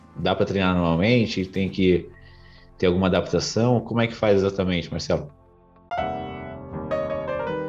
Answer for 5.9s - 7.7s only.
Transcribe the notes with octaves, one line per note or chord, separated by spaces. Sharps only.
F5
F1 D#2 D#3 G3 E5 F#5
F1 D#2 D#3 G3
C#5 D#5
C#5 D#5
C5 D5
A#4
D#3 G3 B4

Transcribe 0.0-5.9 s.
Dá para treinar normalmente? Tem que ter alguma adaptação? Como é que faz exatamente, Marcelo?